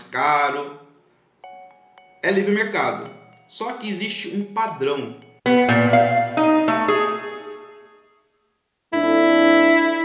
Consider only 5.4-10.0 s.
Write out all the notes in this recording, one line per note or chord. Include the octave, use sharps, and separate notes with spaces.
B3
A#2
F5
D#4
A3
G#4
F2 A3 D4 E4